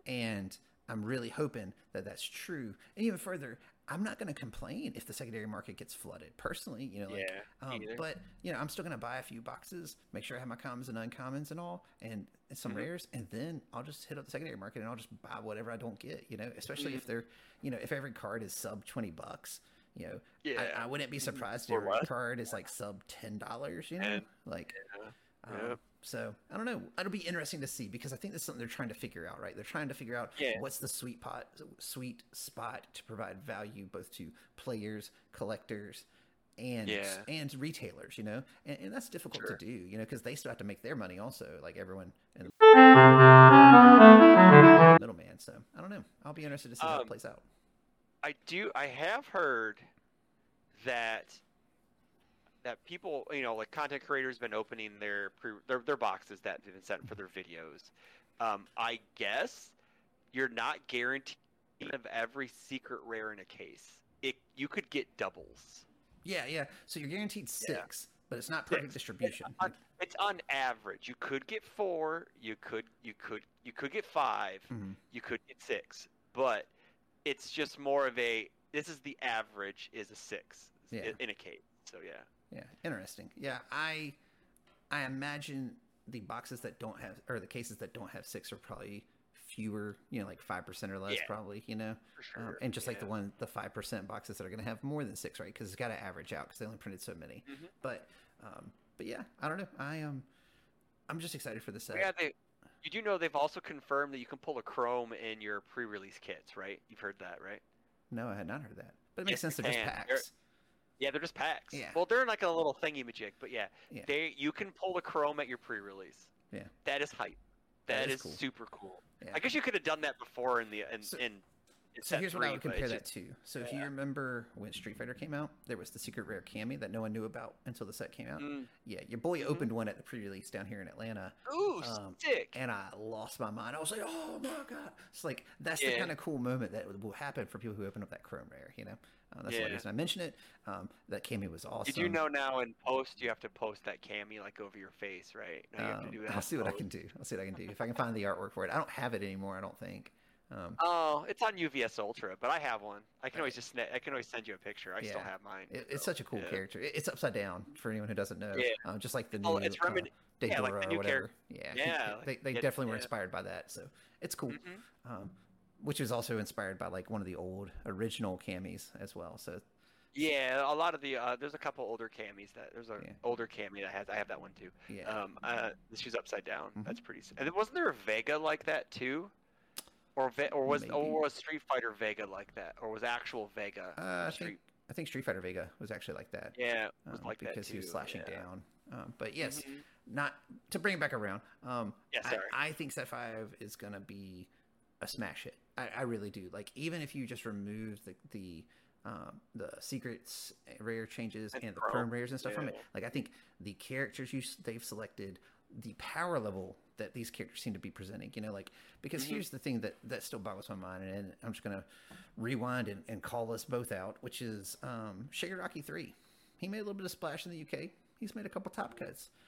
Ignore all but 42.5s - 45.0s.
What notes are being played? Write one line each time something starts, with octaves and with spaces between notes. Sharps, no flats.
A4
C4
C3
C3
C#4
B3
A3
E4
F#3
D3
E4
E3